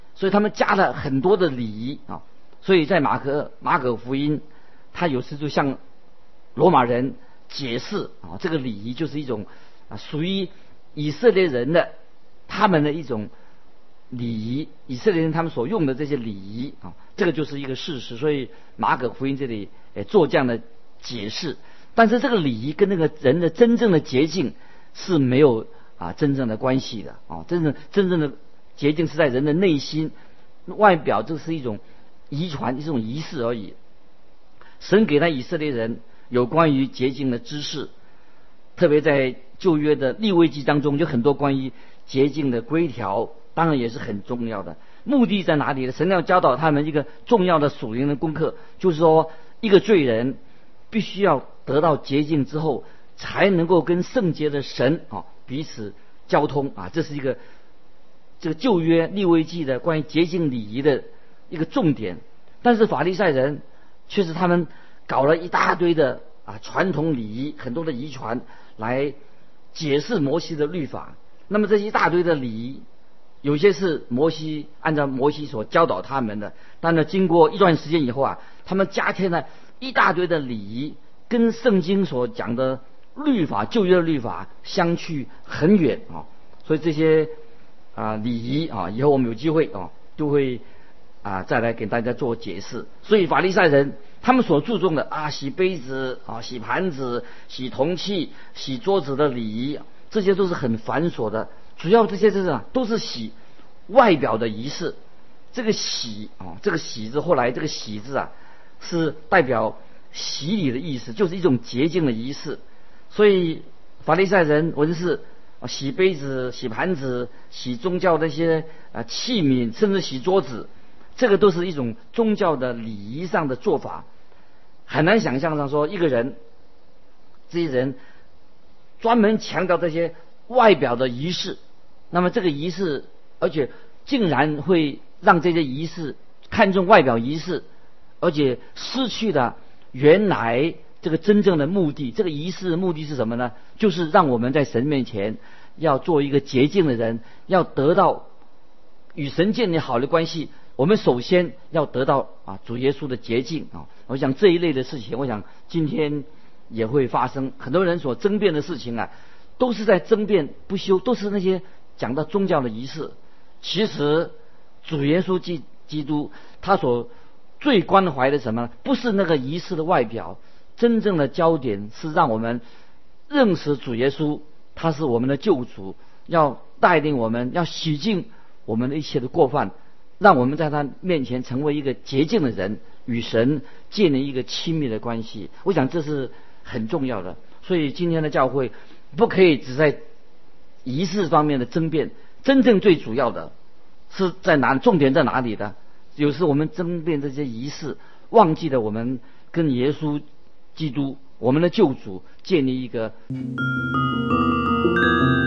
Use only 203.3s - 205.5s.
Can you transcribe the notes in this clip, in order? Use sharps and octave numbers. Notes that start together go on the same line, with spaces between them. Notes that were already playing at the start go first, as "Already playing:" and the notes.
Already playing: C3
A#3
C3 F6
E2
C3 D#6
A#3
E2 D6
D#6
A#3 D6
A#3 D#6
F3
G6
E2 G#6
C3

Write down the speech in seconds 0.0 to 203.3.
所以他们加了很多的礼仪啊。所以在马可马可福音。他有时就向罗马人解释啊，这个礼仪就是一种啊属于以色列人的他们的一种礼仪，以色列人他们所用的这些礼仪啊，这个就是一个事实。所以马可福音这里诶做这样的解释，但是这个礼仪跟那个人的真正的洁净是没有啊真正的关系的啊，真正真正的洁净是在人的内心，外表这是一种遗传，一种仪式而已。神给了以色列人有关于洁净的知识，特别在旧约的立位记当中，有很多关于洁净的规条，当然也是很重要的。目的在哪里呢？神要教导他们一个重要的属灵的功课，就是说，一个罪人必须要得到洁净之后，才能够跟圣洁的神啊彼此交通啊。这是一个这个旧约立位记的关于洁净礼仪的一个重点。但是法利赛人。却是他们搞了一大堆的啊传统礼仪，很多的遗传来解释摩西的律法。那么这一大堆的礼仪，有些是摩西按照摩西所教导他们的，但呢经过一段时间以后啊，他们加添了一大堆的礼仪，跟圣经所讲的律法旧约的律法相去很远啊。所以这些啊礼仪啊，以后我们有机会啊都会。啊，再来给大家做解释。所以法利赛人他们所注重的啊，洗杯子啊，洗盘子、洗铜器、洗桌子的礼仪，这些都是很繁琐的。主要这些是什么？都是洗外表的仪式。这个洗啊，这个洗字后来这个洗字啊，是代表洗礼的意思，就是一种洁净的仪式。所以法利赛人文士啊，洗杯子、洗盘子、洗宗教那些啊器皿，甚至洗桌子。这个都是一种宗教的礼仪上的做法，很难想象上说一个人，这些人专门强调这些外表的仪式，那么这个仪式，而且竟然会让这些仪式看重外表仪式，而且失去了原来这个真正的目的。这个仪式的目的是什么呢？就是让我们在神面前要做一个洁净的人，要得到与神建立好的关系。我们首先要得到啊主耶稣的洁净啊！我想这一类的事情，我想今天也会发生。很多人所争辩的事情啊，都是在争辩不休，都是那些讲到宗教的仪式。其实主耶稣基基督他所最关怀的什么？不是那个仪式的外表，真正的焦点是让我们认识主耶稣，他是我们的救主，要带领我们，要洗净我们的一切的过犯。让我们在他面前成为一个洁净的人，与神建立一个亲密的关系。我想这是很重要的。所以今天的教会不可以只在仪式方面的争辩，真正最主要的是在哪？重点在哪里的？有时我们争辩这些仪式，忘记了我们跟耶稣基督我们的救主建立一个